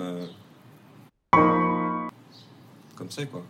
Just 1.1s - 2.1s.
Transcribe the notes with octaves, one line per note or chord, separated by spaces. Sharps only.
F3 A#3 D#4 B5 C#6